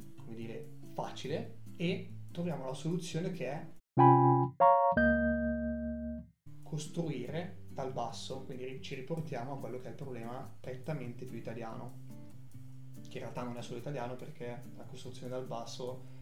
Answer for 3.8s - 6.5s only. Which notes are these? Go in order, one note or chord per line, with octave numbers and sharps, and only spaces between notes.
C3 C#4 F4 G5 G#5 B5
C#5 F5 A#5 C#6
C#2 A#3 D#5 G6